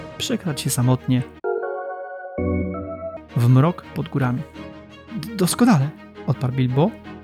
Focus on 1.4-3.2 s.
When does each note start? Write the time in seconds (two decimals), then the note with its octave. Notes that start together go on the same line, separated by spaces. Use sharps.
1.44 F#4 G#4 A#4 F5
1.63 C#5 F#5
2.38 F2 F#3 B3 D4 C#6
2.74 E5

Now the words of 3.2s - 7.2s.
w mrok pod górami. Doskonale, odparł Bilbo,